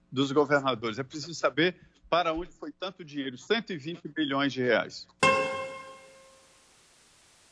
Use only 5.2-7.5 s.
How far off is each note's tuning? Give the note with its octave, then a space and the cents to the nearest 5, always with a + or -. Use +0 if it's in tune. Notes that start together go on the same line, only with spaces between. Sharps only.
C5 +35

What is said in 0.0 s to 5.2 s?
dos governadores. É preciso saber para onde foi tanto dinheiro 120 bilhões de reais.